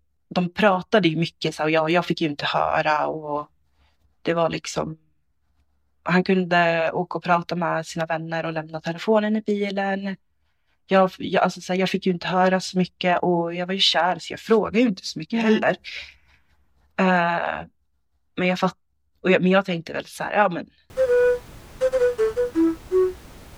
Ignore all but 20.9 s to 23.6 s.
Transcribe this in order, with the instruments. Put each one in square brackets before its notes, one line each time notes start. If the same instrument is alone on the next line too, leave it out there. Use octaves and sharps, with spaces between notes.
[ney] C5
B4
C5
C5
B4
A4
B4
E4
F#4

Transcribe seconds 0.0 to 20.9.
de pratade ju mycket så här, och jag, jag fick ju inte höra och det var liksom han kunde åka och prata med sina vänner och lämna telefonen i bilen. Jag, jag, alltså, så här, jag fick ju inte höra så mycket och jag var ju kär så jag frågade ju inte så mycket heller. Eh, men, jag fatt, och jag, men jag tänkte väl så här, ja men